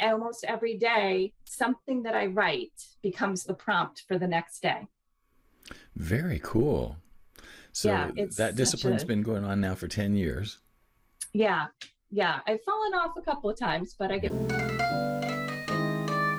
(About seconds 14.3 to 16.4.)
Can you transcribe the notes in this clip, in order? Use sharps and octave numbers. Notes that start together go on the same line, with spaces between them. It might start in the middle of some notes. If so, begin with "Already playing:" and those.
Already playing: C#2 C3 F3 A3
F#5
F5
E5
F5
D3 G3 B3 D4
F5
E5
D#5
D#3 G#3 C4 E4 D#5
D5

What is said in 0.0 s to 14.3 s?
almost every day something that i write becomes the prompt for the next day. Very cool. So yeah, that discipline's a, been going on now for 10 years. Yeah yeah i've fallen off a couple of times but i get